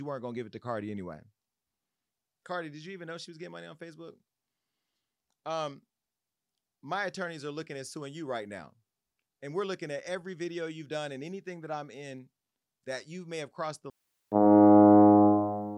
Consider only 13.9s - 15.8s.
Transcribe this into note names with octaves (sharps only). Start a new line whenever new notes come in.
G#2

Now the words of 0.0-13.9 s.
weren't going to give it to Cardi anyway. Cardi, did you even know she was getting money on Facebook? Um, my attorneys are looking at suing you right now. And we're looking at every video you've done and anything that I'm in that you may have crossed the